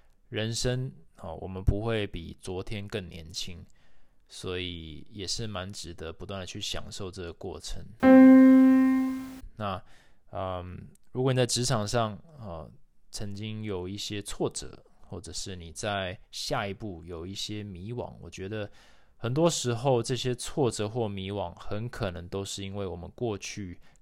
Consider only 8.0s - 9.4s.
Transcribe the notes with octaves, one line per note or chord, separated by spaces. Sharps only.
C4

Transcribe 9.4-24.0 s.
那嗯，如果你在职场上啊，曾经有一些挫折。或者是你在下一步有一些迷惘，我觉得很多时候这些挫折或迷惘，很可能都是因为我们过去